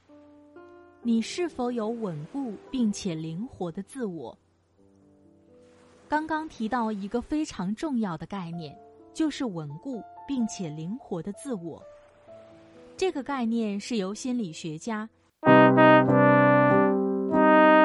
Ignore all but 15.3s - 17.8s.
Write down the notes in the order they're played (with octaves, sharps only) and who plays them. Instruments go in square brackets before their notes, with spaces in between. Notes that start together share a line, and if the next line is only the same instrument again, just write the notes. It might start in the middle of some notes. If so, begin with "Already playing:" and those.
[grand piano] C3 G3 C4 G4 B4 [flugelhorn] D#4
[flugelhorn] D#4
[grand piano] C3 G3 C4 G4 B4 [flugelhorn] D4
[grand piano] G3 C4 G4
[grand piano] G3 C4 G4 [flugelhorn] D#4